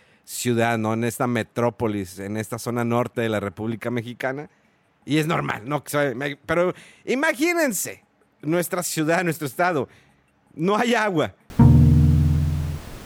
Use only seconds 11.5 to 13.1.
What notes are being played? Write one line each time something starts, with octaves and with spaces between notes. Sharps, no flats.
E2 B2 D3 A#3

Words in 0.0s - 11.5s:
ciudad, ¿no? En esta metrópolis, en esta zona norte de la República Mexicana. Y es normal, ¿no? Pero imagínense, nuestra ciudad, nuestro estado, no hay agua.